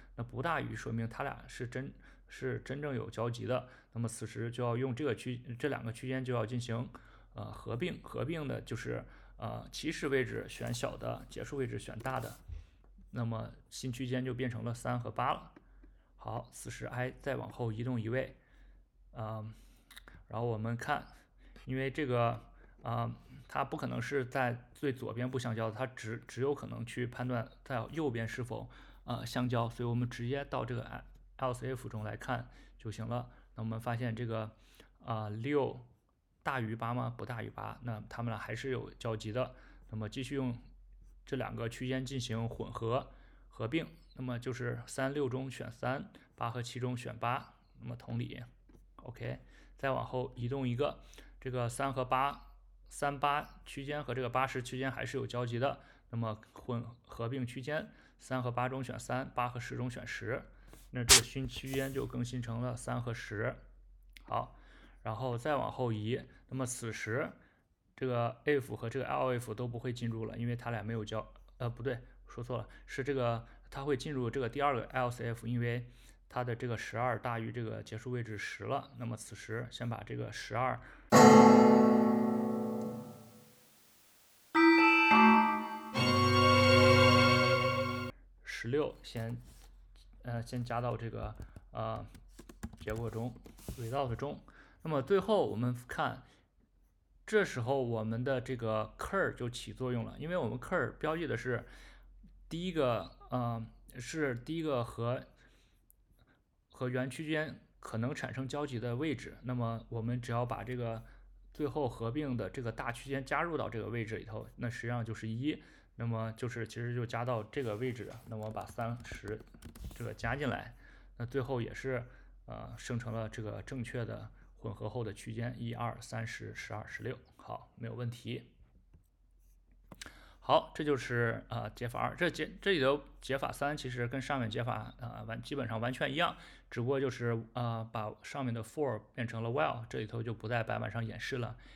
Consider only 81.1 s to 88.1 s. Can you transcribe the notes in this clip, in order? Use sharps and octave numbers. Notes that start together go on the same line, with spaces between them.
A1 D2 B2 A3 G#5 A5
E4 A#5 D#6 G6 B6 D7
A5 E6 E7
A3 D#4 F#4 D6
G1 B2 C5 C#6 F6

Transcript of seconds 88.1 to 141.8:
十六先，呃，先加到这个呃结果中，result 中。那么最后我们看，这时候我们的这个 cur 就起作用了，因为我们 cur 标记的是 第一个，嗯。是第一个和和原区间可能产生交集的位置，那么我们只要把这个最后合并的这个大区间加入到这个位置里头，那实际上就是一，那么就是其实就加到这个位置，那么把三十这个加进来，那最后也是呃生成了这个正确的混合后的区间一二三十十二十六，好，没有问题。好，这就是呃解法二。这解这里头解法三其实跟上面解法啊完基本上完全一样，只不过就是呃把上面的 for 变成了 while，这里头就不在白板上演示了，